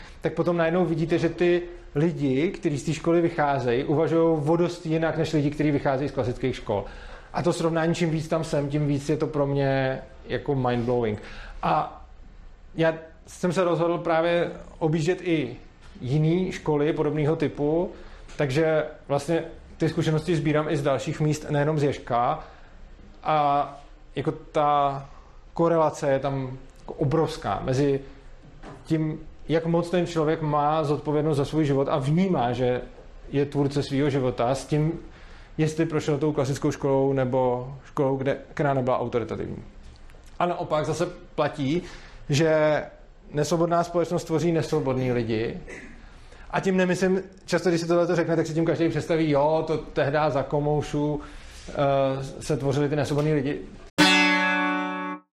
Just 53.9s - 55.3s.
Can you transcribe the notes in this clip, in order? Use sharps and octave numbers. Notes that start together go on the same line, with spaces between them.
F#3 D4